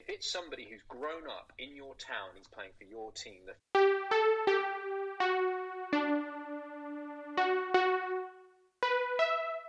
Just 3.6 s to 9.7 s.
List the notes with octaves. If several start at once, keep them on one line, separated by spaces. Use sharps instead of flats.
G4
A4
G4
F#4
D4
F#4
F#4
B4
E5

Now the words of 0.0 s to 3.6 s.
If it's somebody who's grown up in your town, he's playing for your team, the